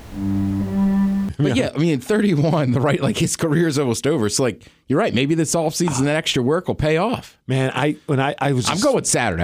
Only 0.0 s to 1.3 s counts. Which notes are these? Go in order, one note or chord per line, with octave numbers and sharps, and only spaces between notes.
G2
G3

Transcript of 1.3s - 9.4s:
but yeah, I mean, 31, the right, like his career is almost over. So, like, you're right. Maybe this offseason, that extra work will pay off. man, I when I I was I'm going Saturday.